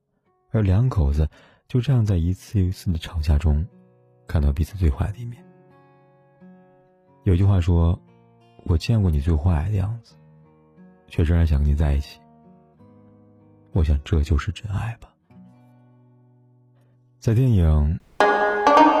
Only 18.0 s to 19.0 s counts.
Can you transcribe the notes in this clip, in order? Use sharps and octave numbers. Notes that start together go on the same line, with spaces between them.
G#3
D4
D#4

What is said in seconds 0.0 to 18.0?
而两口子就这样在一次又一次的吵架中，看到彼此最坏的一面。有句话说：“我见过你最坏的样子，却仍然想跟你在一起。”我想这就是真爱吧。在电影